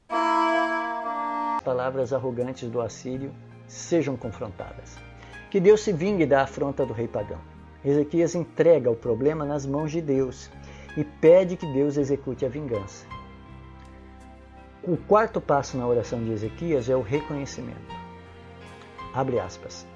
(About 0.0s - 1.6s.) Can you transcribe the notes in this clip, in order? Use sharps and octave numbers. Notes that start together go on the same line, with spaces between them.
A#3 E4
A#3
A#3 D4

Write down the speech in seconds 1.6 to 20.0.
palavras arrogantes do assírio sejam confrontadas. Que Deus se vingue da afronta do rei pagão. Ezequias entrega o problema nas mãos de Deus e pede que Deus execute a vingança. O quarto passo na oração de Ezequias é o reconhecimento. Abre aspas.